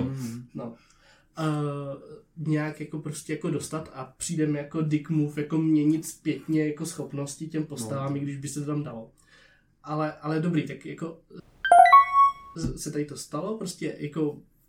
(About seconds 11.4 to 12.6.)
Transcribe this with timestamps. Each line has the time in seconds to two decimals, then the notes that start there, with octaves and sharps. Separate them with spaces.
11.65 G6
11.72 F5
11.79 F#5
11.86 B6
11.93 C#6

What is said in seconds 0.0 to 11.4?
Mm. no, uh, nějak jako prostě jako dostat a přijde mi jako dick move, jako měnit zpětně jako schopnosti těm postavám, No. i když by se to tam dalo. Ale, ale dobrý, tak jako